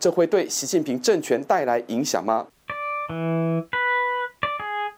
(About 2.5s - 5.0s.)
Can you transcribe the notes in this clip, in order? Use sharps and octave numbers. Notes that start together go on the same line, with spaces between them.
D5
E3
B4
D5
G#4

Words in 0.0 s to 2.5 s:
这会对习近平政权带来影响吗？